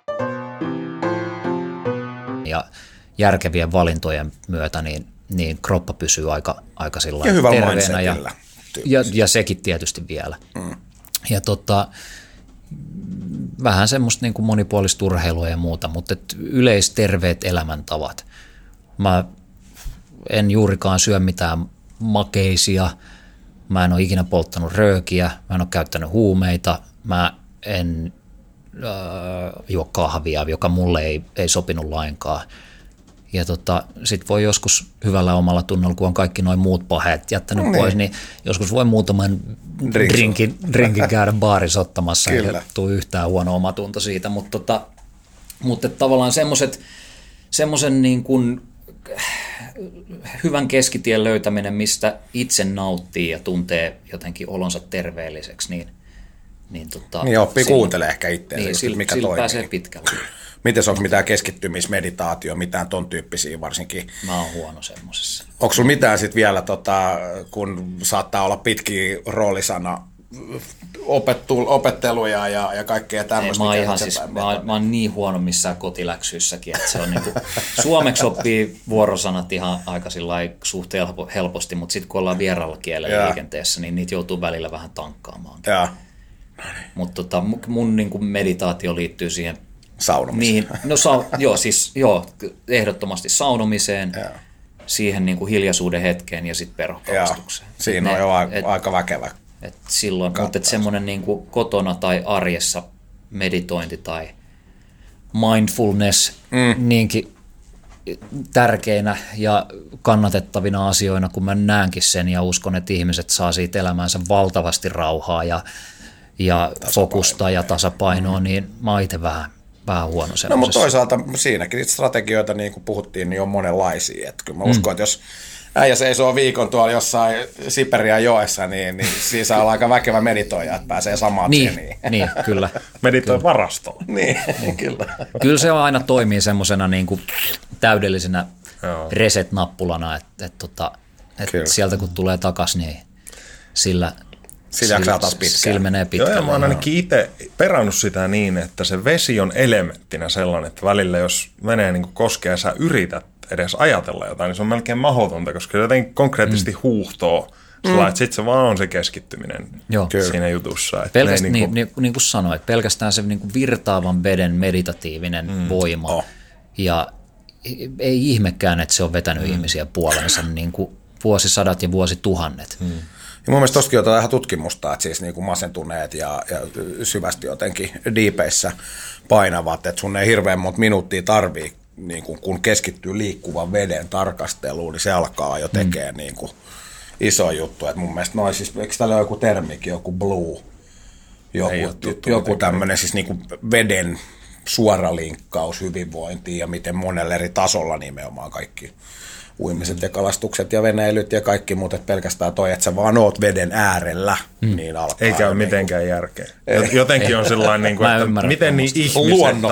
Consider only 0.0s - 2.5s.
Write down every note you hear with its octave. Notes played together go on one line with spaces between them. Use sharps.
D5
B2 C5
C3 E3
A2 F3 C5
C3 F3
B2 B4
C3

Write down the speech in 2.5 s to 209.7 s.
ja järkevien valintojen myötä niin, niin kroppa pysyy aika, aika sillä ja terveenä. Ja, ja, ja sekin tietysti vielä. Mm. Ja tota, vähän semmoista niin kuin monipuolista urheilua ja muuta, mutta et yleisterveet elämäntavat. Mä en juurikaan syö mitään makeisia, mä en ole ikinä polttanut röökiä, mä en ole käyttänyt huumeita, mä en äh, juo kahvia, joka mulle ei, ei sopinut lainkaan. Ja tota, sit voi joskus hyvällä omalla tunnolla, kun on kaikki noin muut paheet jättänyt no niin. pois, niin joskus voi muutaman drinkin, drinkin käydä baarissa ottamassa, ja tuu yhtään huono omatunto siitä, mutta tota, mutta tavallaan semmoisen niin kuin hyvän keskitien löytäminen, mistä itse nauttii ja tuntee jotenkin olonsa terveelliseksi, niin niin, tota, niin oppii kuuntele ehkä itse, niin, sillä, mikä sillä toimii. pääsee pitkälle. Miten onko mitään keskittymismeditaatio, mitään ton tyyppisiä varsinkin? Mä oon huono semmoisessa. Onko sulla mitään sitten vielä, tota, kun saattaa olla pitki roolisana opettu, opetteluja ja, ja kaikkea tämmöistä. mä, ihan siis, mä, oon- mä oon niin huono missään kotiläksyissäkin, että se on niinku, suomeksi oppii vuorosanat ihan aika suht helpo- helposti, mutta sitten kun ollaan vieraalla kielellä Joo. liikenteessä, niin niitä joutuu välillä vähän tankkaamaan. Mutta tota, mun, niinku meditaatio liittyy siihen saunomiseen. Niihin, no sa, joo, siis joo, ehdottomasti saunomiseen, Joo. siihen niin kuin hiljaisuuden hetkeen ja sitten perhokalastukseen. siinä on Ne- jo a- et, aika väkevä. Et silloin, mutta et semmoinen niin kuin kotona tai arjessa meditointi tai mindfulness mm. niinkin tärkeinä ja kannatettavina asioina, kun mä näenkin sen ja uskon, että ihmiset saa siitä elämäänsä valtavasti rauhaa ja, ja fokusta ja tasapainoa, niin mä itse vähän, vähän huono No mutta toisaalta siinäkin strategioita, niin kuin puhuttiin, niin on monenlaisia. Että kyllä mä uskon, että jos äijä seisoo viikon tuolla jossain Siperian joessa, niin, niin siinä saa olla aika väkevä meditoija, että pääsee samaan Niin, tieniin. niin, kyllä. Meditoi varastolla. Niin, kyllä. Kyllä se on aina toimii semmoisena niin kuin täydellisenä Joo. reset-nappulana, että, että, tota, että Kyllä. sieltä kun tulee takas, niin sillä, Sillä jaksaa taas pitkään. Sillä menee Joo, pitkälle. ja mä oon ainakin itse perannut sitä niin, että se vesi on elementtinä sellainen, että välillä jos menee niin koskea ja sä yrität edes ajatella jotain, niin se on melkein mahdotonta, koska se jotenkin konkreettisesti mm. huuhtoo. Mm. Että sitten se vaan on se keskittyminen Joo. Siinä jutussa. Että Pelkästään, ne ei niin, niinku- niin, niin kuin sanoit, pelkästään se niin kuin virtaavan veden meditatiivinen mm. voima. Oh. Ja ei ihmekään, että se on vetänyt mm. ihmisiä puolensa niin kuin vuosisadat ja vuosituhannet. Mm. Ja mun mielestä tostakin otetaan ihan tutkimusta, että siis niin kuin masentuneet ja, ja syvästi jotenkin diipeissä painavat, että sun ei hirveän monta minuuttia tarvii, niin kuin, kun keskittyy liikkuvan veden tarkasteluun, niin se alkaa jo tekemään mm. niin kuin iso juttu. Että mun mielestä noin, siis, eikö täällä ole joku termikin, joku blue, joku, ole tuttu joku tämmöinen siis niin kuin veden suora linkkaus hyvinvointiin ja miten monella eri tasolla nimenomaan kaikki uimiset ja kalastukset ja veneilyt ja kaikki muut, että pelkästään toi, että sä vaan oot veden äärellä, mm. niin alkaa. ei käy jo mitenkään järkeä. Jotenkin on sellainen, niin kuin, että miten niin ihmiset Luonnon.